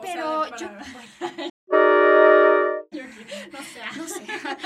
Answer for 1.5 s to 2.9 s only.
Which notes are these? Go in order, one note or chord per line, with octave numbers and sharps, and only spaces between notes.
D#4 F#4 G#4 A#4 D5 D#5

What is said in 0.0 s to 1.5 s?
O Pero sea, yo, bueno,